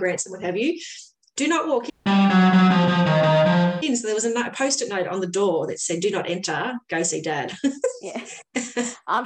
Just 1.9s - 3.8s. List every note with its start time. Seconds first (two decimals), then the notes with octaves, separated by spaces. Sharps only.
2.07 G3
2.30 F#3
2.53 F#3
2.71 F3
2.88 F3
3.06 D#3
3.23 D#3
3.46 F3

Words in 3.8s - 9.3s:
in. So there was a post-it note on the door that said, "Do not enter. Go see Dad." yeah, I'm